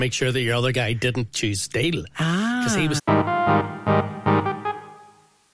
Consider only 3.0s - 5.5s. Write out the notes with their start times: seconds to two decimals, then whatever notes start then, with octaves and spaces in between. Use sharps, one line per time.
3.07 G#2 D#3 G3 E4
3.27 F4
3.46 G#2 D#3 G3
3.86 G#2 D#3 G3
4.26 G#2 D#3 G3
4.46 G4
4.65 G#4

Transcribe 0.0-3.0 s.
make sure that your other guy didn't choose steal. Ah. Because he was